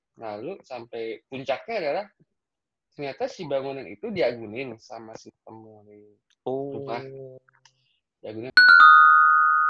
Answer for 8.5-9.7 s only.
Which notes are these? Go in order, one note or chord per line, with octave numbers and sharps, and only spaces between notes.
F#6
F6
D#6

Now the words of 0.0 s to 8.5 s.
lalu sampai puncaknya adalah ternyata si bangunan itu diagunin sama si pemilik Oh. Rumah. jagonya